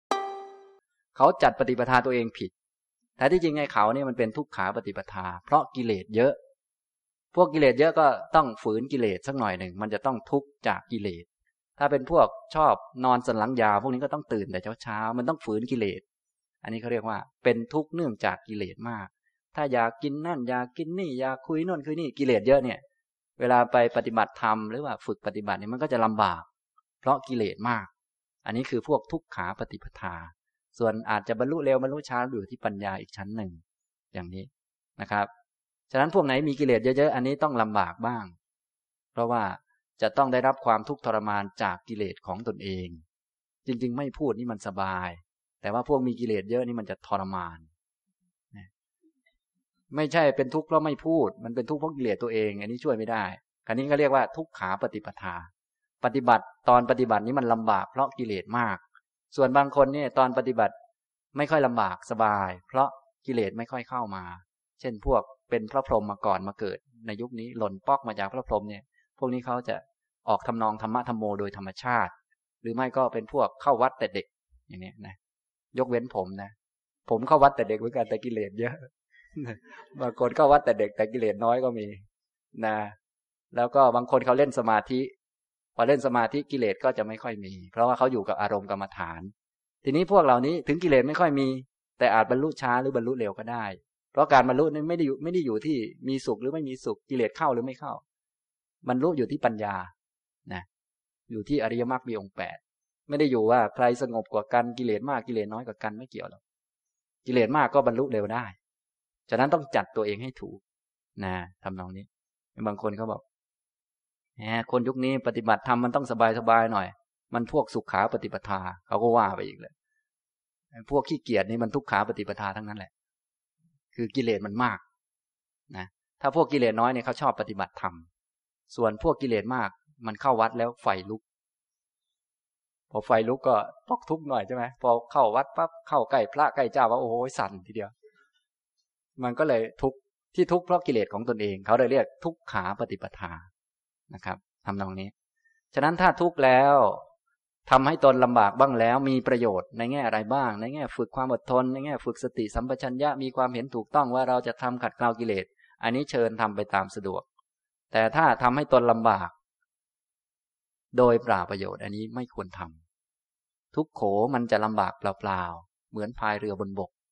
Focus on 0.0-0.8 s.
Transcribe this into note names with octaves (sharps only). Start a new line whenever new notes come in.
G4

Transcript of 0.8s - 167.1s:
เขาจัดปฏิปทาตัวเองผิดแต่ที่จริงไงเขาเนี่ยมันเป็นทุกขาปฏิปทา เพราะกิเลสเยอะพวกกิเลสเยอะก็ต้องฝืนกิเลสสักหน่อยหนึ่ง มันจะต้องทุกข์จากกิเลสถ้าเป็นพวกชอบนอนสันหลังยาวพวกนี้ก็ต้องตื่นแต่เช้าเช้ามันต้องฝืนกิเลสอันนี้เขาเรียกว่า เป็นทุกข์เนื่องจากกิเลสมากถ้าอยากกินนั่นอยากกินนี่อยากคุยน่นคุยนี่กิเลสเยอะเนี่ยเวลาไปปฏิบัติธรรมหรือว่าฝึกปฏิบัติเนี่ยมันก็จะลำบากเพราะกิเลสมากอันนี้คือพวกทุกขาปฏิปทาส่วนอาจจะบรรลุเร็วบรรลุช้าอยู่ที่ปัญญาอีกชั้นหนึ่งอย่างนี้นะครับฉะนั้นพวกไหนมีกิเลสเยอะๆอันนี้ต้องลำบากบ้างเพราะว่าจะต้องได้รับความทุกข์ทรมานจากกิเลสของตนเองจริง ๆ ไม่พูดนี่มันสบายแต่ว่าพวกมีกิเลสเยอะนี่มันจะทรมานไม่ใช่เป็นทุกข์เพราะไม่พูด มันเป็นทุกข์เพราะกิเลสตัวเอง อันนี้ช่วยไม่ได้คันนี้ก็เรียกว่าทุกขาปฏิปทาปฏิบัติตอนปฏิบัตินี้มันลำบากเพราะกิเลสมากส่วนบางคนเนี่ยตอนปฏิบัติไม่ค่อยลำบากสบาย เพราะกิเลสไม่ค่อยเข้ามาเช่นพวกเป็นพระพรหมมาก่อนมาเกิด ในยุคนี้หล่นปอกมาจากพระพรหมเนี่ยพวกนี้เขาจะออกทำนองธรรมะธรรมโมโดยธรรมชาติหรือไม่ก็เป็นพวกเข้าวัดแต่เด็กอย่างนี้นะยกเว้นผมนะผมเข้าวัดแต่เด็กเหมือนกันแต่กิเลสเยอะบางคนเข้าวัดแต่เด็กแต่กิเลสน้อยก็มีนะแล้วก็บางคนเขาเล่นสมาธิพอเล่นสมาธิกิเลสก็จะไม่ค่อยมี เพราะว่าเขาอยู่กับอารมณ์กรรมฐานทีนี้พวกเหล่านี้ถึงกิเลสไม่ค่อยมีแต่อาจบรรลุช้าหรือบรรลุเร็วก็ได้เพราะการบรรลุนี่ไม่ได้อยู่ไม่ได้อยู่ที่มีสุขหรือไม่มีสุขกิเลสเข้าหรือไม่เข้าบรรลุอยู่ที่ปัญญานะอยู่ที่อริยมรรคมีองค์แปดไม่ได้อยู่ว่าใครสงบกว่ากันกิเลสมากกิเลสน้อยกว่ากันไม่เกี่ยวหรอกกิเลสมากก็บรรลุเร็วได้ฉะนั้นต้องจัดตัวเองให้ถูกนะทำนองนี้บางคนเขาบอกแหมคนยุคนี้ปฏิบัติธรรมมันต้องสบายสบายหน่อยมันพวกสุขขาปฏิปทาเขาก็ว่าไปอีกเลยพวกขี้เกียจนี่มันทุกขาปฏิปทาทั้งนั้นแหละคือกิเลสมันมากนะถ้าพวกกิเลสน้อยเนี่ยเขาชอบปฏิบัติธรรมส่วนพวกกิเลสมากมันเข้าวัดแล้วไฟลุกพอไฟลุกก็ตอกทุกข์หน่อยใช่ไหมพอเข้าวัดปั๊บเข้าใกล้พระใกล้เจ้าว่าโอ้โหสั่นทีเดียวมันก็เลยทุกที่ทุกเพราะกิเลสของตนเอง เขาเลยเรียกทุกขาปฏิปทานะครับทำนองนี้ฉะนั้นถ้าทุกข์แล้วทำให้ตนลำบากบ้างแล้ว มีประโยชน์ในแง่อะไรบ้าง ในแง่ฝึกความอดทน ในแง่ฝึกสติสัมปชัญญะมีความเห็นถูกต้องว่าเราจะทำขัดเกลากิเลสอันนี้เชิญทำไปตามสะดวกแต่ถ้าทำให้ตนลำบากโดยปราประโยชน์อันนี้ไม่ควรทำทุกโขมันจะลำบากเปล่าๆเหมือนพายเรือบนบก